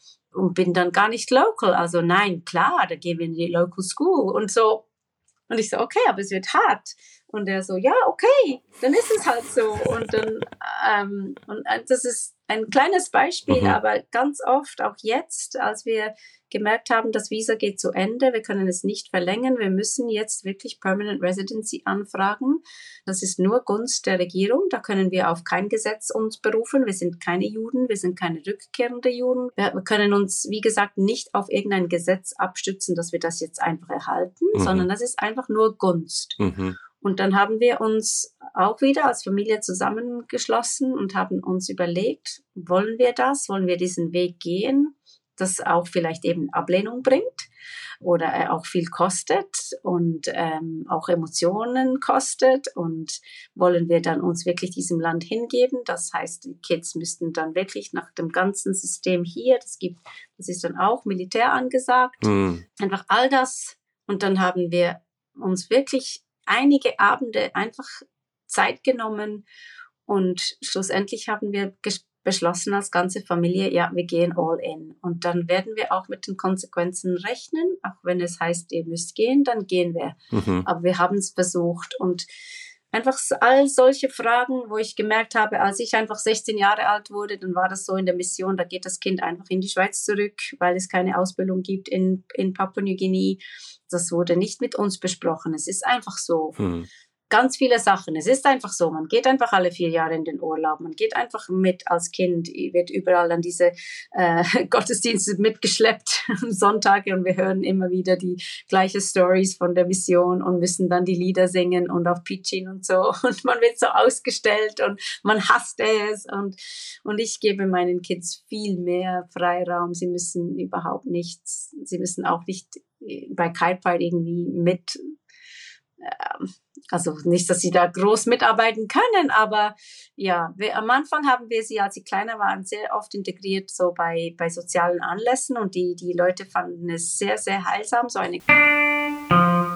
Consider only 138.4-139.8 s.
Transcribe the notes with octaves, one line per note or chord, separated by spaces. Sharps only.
D4
F3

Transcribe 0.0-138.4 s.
Und bin dann gar nicht local. Also nein, klar, da gehen wir in die Local School und so. Und ich so, okay, aber es wird hart. Und er so, ja, okay, dann ist es halt so. Und dann, ähm, und äh, das ist ein kleines Beispiel, mhm. aber ganz oft, auch jetzt, als wir gemerkt haben, das Visa geht zu Ende, wir können es nicht verlängern, wir müssen jetzt wirklich Permanent Residency anfragen. Das ist nur Gunst der Regierung, da können wir auf kein Gesetz uns berufen, wir sind keine Juden, wir sind keine rückkehrende Juden. Wir, können uns, wie gesagt, nicht auf irgendein Gesetz abstützen, dass wir das jetzt einfach erhalten, mhm. sondern das ist einfach nur Gunst. Mhm. Und dann haben wir uns auch wieder als Familie zusammengeschlossen und haben uns überlegt, wollen wir das? Wollen wir diesen Weg gehen? Das auch vielleicht eben Ablehnung bringt oder auch viel kostet und ähm, auch Emotionen kostet und wollen wir dann uns wirklich diesem Land hingeben. Das heißt, die Kids müssten dann wirklich nach dem ganzen System hier, das gibt, das ist dann auch Militär angesagt, mhm. einfach all das. Und dann haben wir uns wirklich einige Abende einfach Zeit genommen und schlussendlich haben wir beschlossen als ganze Familie, ja, wir gehen all in. Und dann werden wir auch mit den Konsequenzen rechnen. Auch wenn es heißt, ihr müsst gehen, dann gehen wir. Mhm. Aber wir haben es versucht. Und einfach all solche Fragen, wo ich gemerkt habe, als ich einfach 16 Jahre alt wurde, dann war das so in der Mission, da geht das Kind einfach in die Schweiz zurück, weil es keine Ausbildung gibt in, in Papua-Neuguinea. Das wurde nicht mit uns besprochen. Es ist einfach so. Hm ganz viele Sachen. Es ist einfach so, man geht einfach alle vier Jahre in den Urlaub, man geht einfach mit als Kind, wird überall an diese äh, Gottesdienste mitgeschleppt am Sonntag und wir hören immer wieder die gleichen Stories von der Mission und müssen dann die Lieder singen und auf Pidgin und so und man wird so ausgestellt und man hasst es und, und ich gebe meinen Kids viel mehr Freiraum. Sie müssen überhaupt nichts, sie müssen auch nicht bei Kite irgendwie mit ähm, also nicht, dass sie da groß mitarbeiten können, aber ja, wir, am Anfang haben wir sie, als sie kleiner waren, sehr oft integriert, so bei, bei sozialen Anlässen und die, die Leute fanden es sehr, sehr heilsam, so eine